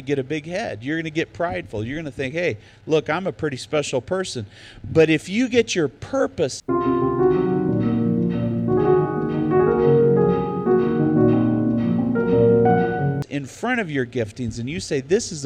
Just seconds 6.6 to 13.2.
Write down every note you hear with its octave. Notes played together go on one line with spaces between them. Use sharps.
C3 F4
C3
C3
D#3 F#4
F#3
D#3
A#2
A#3
F3
F3
A#2
F3
D#3 F#4
G#4
D#3 F#4
D#3
A#3
D#3
D#3 F#4
G#4
A#3 A#4
C#3
F#3
F3 G#4
C3
F3
A#3 F#4
D#3
D#3
A#2 F#4
C4
G#3
A#2
F3
C4
F#3 A#4
A#2
F#3
F3 F#5
F3
C#3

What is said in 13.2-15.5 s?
in front of your giftings and you say, "This is